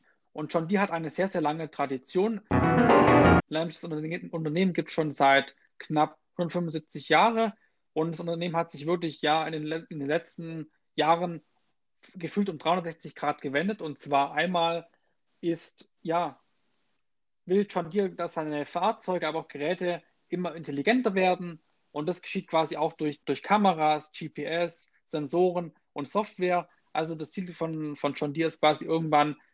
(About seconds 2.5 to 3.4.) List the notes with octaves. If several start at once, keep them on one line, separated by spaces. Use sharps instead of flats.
F#2 B2
E3 F#4
A#3 B3
D4 G4 G#4 A#4 C5 C#5
B2 D4 E4 F#4 G#4
F2 F3 A#3 F#4 A#4 A#5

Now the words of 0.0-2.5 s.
und schon die hat eine sehr, sehr lange Tradition.